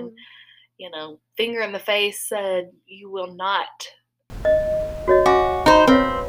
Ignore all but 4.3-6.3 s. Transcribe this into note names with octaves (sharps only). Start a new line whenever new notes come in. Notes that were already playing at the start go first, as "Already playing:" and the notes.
D#5
F#4 C#5 D#5
F#4 F5 G#5 D6
D#4 C5 A#5 B5
C4 B4 C#5 F5